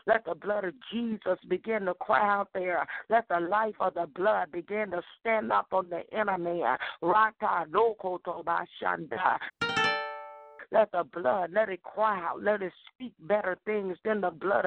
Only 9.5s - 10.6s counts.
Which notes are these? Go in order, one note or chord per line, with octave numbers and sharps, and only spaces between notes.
A#4
G5
A4
D5